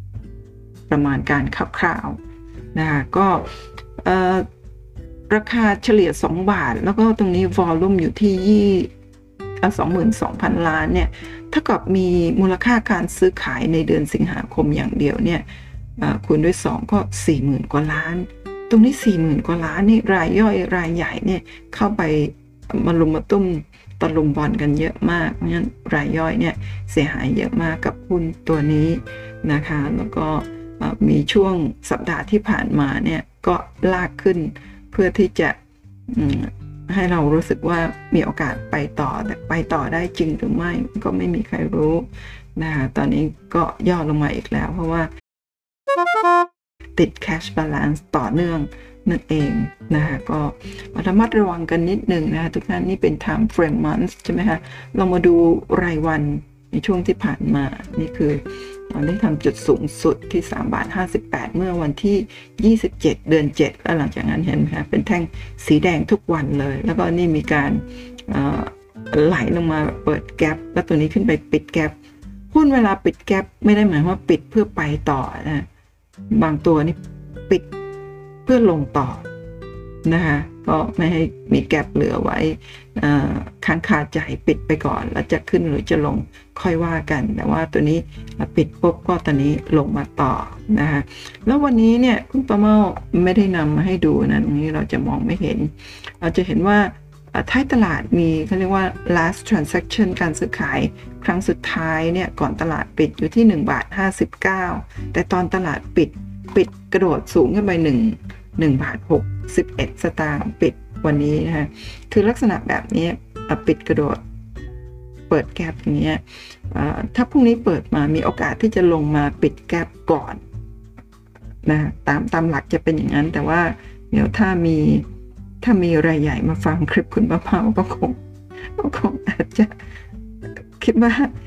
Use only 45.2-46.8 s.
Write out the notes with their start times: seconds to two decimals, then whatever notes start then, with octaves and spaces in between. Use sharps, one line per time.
45.88 C#5
45.97 F4
46.06 F5
46.15 A4
46.23 F4